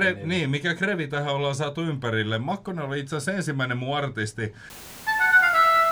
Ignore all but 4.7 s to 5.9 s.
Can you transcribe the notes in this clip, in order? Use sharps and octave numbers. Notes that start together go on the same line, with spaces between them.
A5
F#5
F#5
F5
E5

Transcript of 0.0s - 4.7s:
Kre, niin, mikä Krevi tähän ollaan saatu ympärille. Makkonen oli itse asiassa ensimmäinen mun artisti.